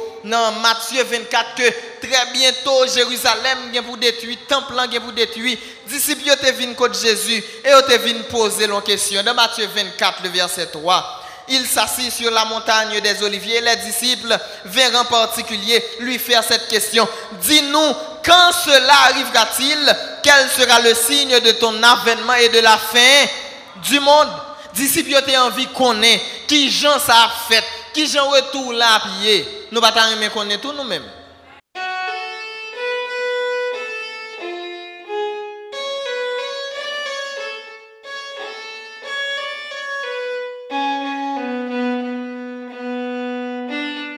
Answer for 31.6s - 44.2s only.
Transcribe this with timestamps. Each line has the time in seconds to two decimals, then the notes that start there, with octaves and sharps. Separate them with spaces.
31.75 F#4
32.08 A4
32.75 B4
33.08 B4
33.74 A4
34.40 F4
35.07 G#4
35.73 C#5
36.06 B4
36.39 C#5
36.72 D5
37.06 C#5
37.39 A4
38.04 C#5
38.38 A4
39.04 C#5
39.38 D5
39.71 C#5
40.03 B4
40.70 C#4
41.03 C#4
41.36 B3
41.69 B3
42.03 B3
42.69 B3
43.69 D4